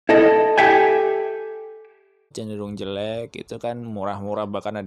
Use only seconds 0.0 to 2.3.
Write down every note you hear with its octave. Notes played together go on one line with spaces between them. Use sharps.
E4 A4 D#5
G4 A4 E5 G5 G#5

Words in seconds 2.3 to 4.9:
cenderung jelek itu kan murah-murah bahkan ada